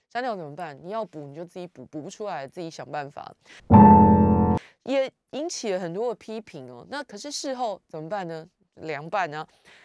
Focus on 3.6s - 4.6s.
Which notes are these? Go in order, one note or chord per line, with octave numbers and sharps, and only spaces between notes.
F1 G#2 A5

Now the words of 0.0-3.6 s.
删掉怎么办？你要补你就自己补，补不出来自己想办法。